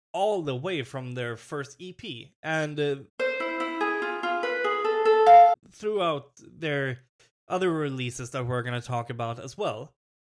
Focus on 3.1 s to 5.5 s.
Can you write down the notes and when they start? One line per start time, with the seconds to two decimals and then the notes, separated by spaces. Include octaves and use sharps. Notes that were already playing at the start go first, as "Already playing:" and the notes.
3.19 C5
3.40 E4
3.60 E4
3.81 G#4
4.02 F4
4.23 F4
4.43 B4
4.64 G#4
4.84 A4
5.05 A4
5.26 F5